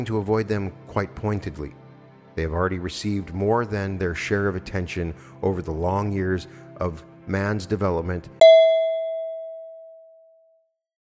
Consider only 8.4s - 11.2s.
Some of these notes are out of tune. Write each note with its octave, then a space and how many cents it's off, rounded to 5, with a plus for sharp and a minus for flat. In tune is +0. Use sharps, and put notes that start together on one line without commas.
E5 -20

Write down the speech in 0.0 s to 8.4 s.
to avoid them quite pointedly. They have already received more than their share of attention over the long years of man's development,